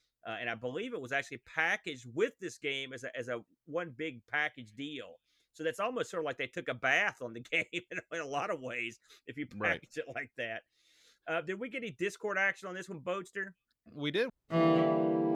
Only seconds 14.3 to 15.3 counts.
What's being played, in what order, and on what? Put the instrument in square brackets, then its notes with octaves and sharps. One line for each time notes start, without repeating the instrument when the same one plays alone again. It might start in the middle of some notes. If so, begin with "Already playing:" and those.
[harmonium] D3 G3 A#3 E4 G4 [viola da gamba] E3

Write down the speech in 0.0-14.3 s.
uh, and I believe it was actually packaged with this game as a as a one big package deal. So that's almost sort of like they took a bath on the game in, in a lot of ways if you Right. package it like that. Uh, did we get any Discord action on this one, Boatster? We did.